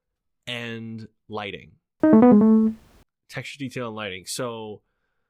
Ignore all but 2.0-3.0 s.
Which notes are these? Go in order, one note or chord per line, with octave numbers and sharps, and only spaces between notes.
D#4
A3
B3
G#3
A3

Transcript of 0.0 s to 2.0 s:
and lighting.